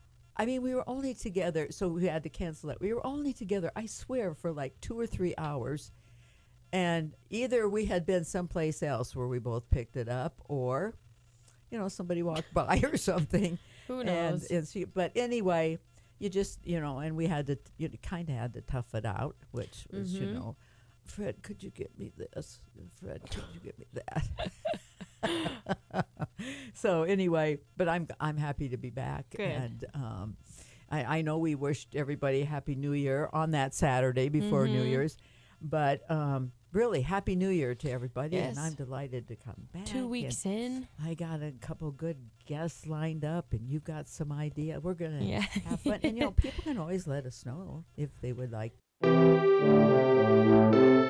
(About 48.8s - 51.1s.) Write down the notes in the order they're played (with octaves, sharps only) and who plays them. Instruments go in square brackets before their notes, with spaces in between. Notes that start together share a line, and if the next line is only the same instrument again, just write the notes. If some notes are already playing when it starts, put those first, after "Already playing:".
[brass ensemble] C3 E3 [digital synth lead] G4
[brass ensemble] A2 D3
C3
A2
A2
[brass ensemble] C3 [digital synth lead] A4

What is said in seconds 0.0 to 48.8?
I mean, we were only together, so we had to cancel it. We were only together, I swear, for like two or three hours. And either we had been someplace else where we both picked it up, or, you know, somebody walked by or something. Who knows? and she, but anyway, you just, you know, and we had to, you kind of had to tough it out, which was, you Mhm. know, Fred, could you get me this? Fred, could you get me that? so anyway, but I'm I'm happy to be back, Good. and um, I, I know we wished everybody happy New Year on that Saturday before New Mhm. Year's, but um, really happy New Year to everybody, and I'm delighted to come back. two weeks in. I got a couple good guests lined up, and you've got some idea. We're gonna Yeah. have fun, and you know people can always let us know if they would like